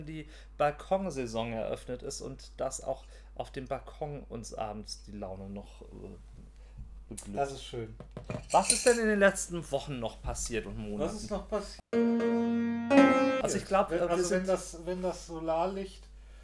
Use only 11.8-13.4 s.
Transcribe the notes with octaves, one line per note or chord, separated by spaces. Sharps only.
A#3
A#3
C#4
C4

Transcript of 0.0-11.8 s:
die Balkonsaison eröffnet ist und das auch auf dem Balkon uns abends die Laune noch äh, beglückt. Das ist schön. Was ist denn in den letzten Wochen noch passiert und Monaten? Was ist noch passiert?